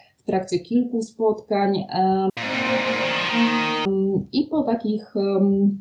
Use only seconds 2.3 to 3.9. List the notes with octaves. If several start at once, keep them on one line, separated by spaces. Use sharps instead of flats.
A#2
G#2 C4
A#2
A#2
G#2
A#2
D#3
F3
D#3 A#3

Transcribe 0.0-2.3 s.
w trakcie kilku spotkań